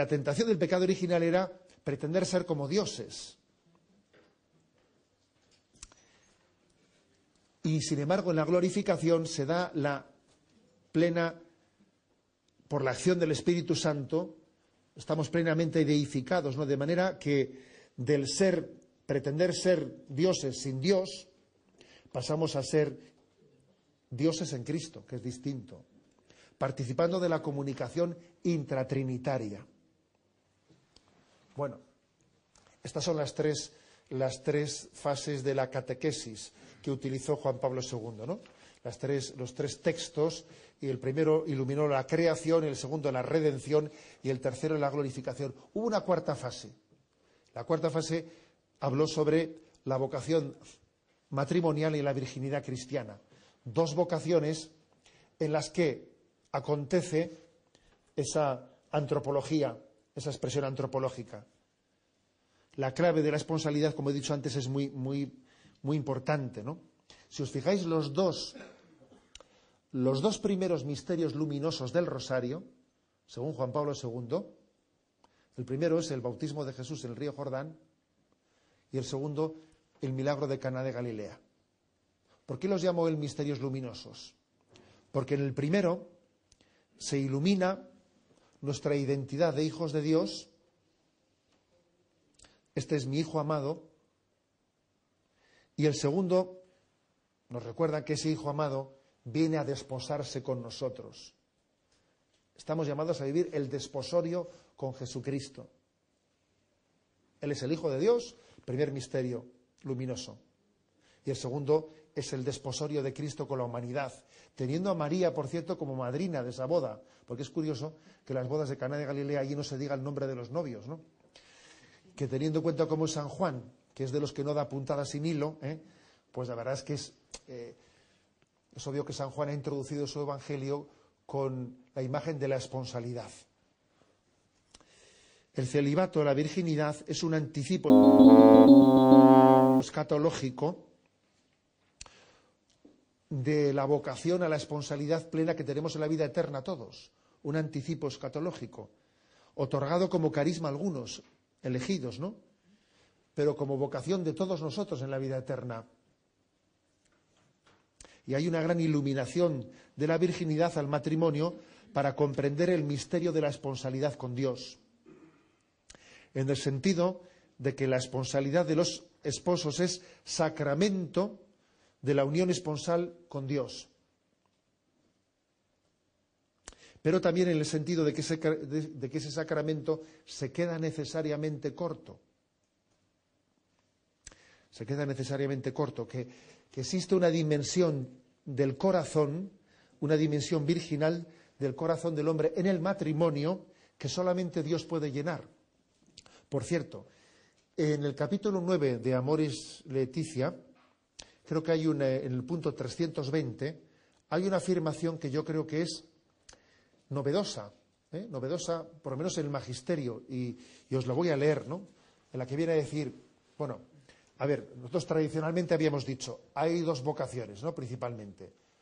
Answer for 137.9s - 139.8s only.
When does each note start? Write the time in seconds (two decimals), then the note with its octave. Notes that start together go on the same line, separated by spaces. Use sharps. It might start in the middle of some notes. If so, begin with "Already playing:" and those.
Already playing: G#2 C4
138.03 C#4
138.19 C4
138.24 A2 C#4
138.39 C#4
138.54 C4
138.68 C3 C#4
138.82 C4
138.97 C4
139.11 C#4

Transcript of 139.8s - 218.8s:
escatológico de la vocación a la esponsalidad plena que tenemos en la vida eterna todos. Un anticipo escatológico, otorgado como carisma a algunos, elegidos, ¿no? pero como vocación de todos nosotros en la vida eterna. Y hay una gran iluminación de la virginidad al matrimonio para comprender el misterio de la esponsalidad con Dios. En el sentido de que la esponsalidad de los esposos es sacramento de la unión esponsal con Dios. Pero también en el sentido de que ese, de que ese sacramento se queda necesariamente corto se queda necesariamente corto, que, existe una dimensión del corazón, una dimensión virginal del corazón del hombre en el matrimonio que solamente Dios puede llenar. Por cierto, en el capítulo 9 de Amoris Leticia, creo que hay una, en el punto 320, hay una afirmación que yo creo que es novedosa, ¿eh? novedosa por lo menos en el magisterio, y, y os la voy a leer, ¿no? En la que viene a decir, bueno, a ver, nosotros tradicionalmente habíamos dicho, hay dos vocaciones, ¿no? Principalmente.